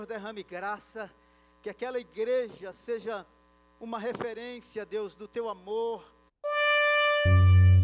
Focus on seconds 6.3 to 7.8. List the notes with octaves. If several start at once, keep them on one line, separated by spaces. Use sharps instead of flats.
D5
F#2